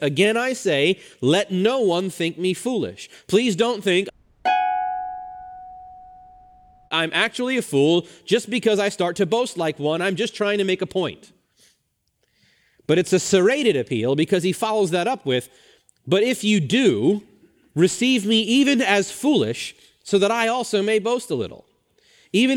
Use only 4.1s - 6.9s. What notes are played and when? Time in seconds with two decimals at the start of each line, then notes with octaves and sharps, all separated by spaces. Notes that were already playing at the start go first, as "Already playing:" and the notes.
4.45 F#5 G#5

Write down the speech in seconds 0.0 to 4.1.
Again I say, let no one think me foolish. Please don't think